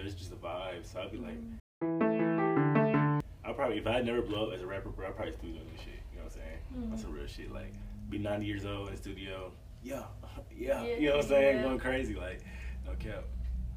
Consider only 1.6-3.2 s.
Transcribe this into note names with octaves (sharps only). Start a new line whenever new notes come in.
E3
A3
E3
G4
D3
A3
D3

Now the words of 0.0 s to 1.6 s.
It's just a vibe. So I'd be like,